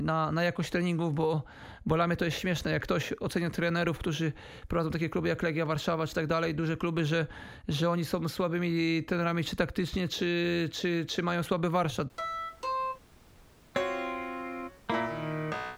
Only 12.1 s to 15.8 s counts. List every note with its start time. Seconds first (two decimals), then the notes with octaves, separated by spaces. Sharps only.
12.18 E5
12.63 C5
13.76 C4 F4 F#4 C#5
14.90 A#2 A#3 E4 B5
15.10 D#3
15.52 B1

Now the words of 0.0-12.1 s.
Na, na jakość treningów, bo, bo dla mnie to jest śmieszne, jak ktoś ocenia trenerów, którzy prowadzą takie kluby jak Legia Warszawa czy tak dalej, duże kluby, że, że oni są słabymi trenerami czy taktycznie, czy, czy, czy mają słaby warsztat.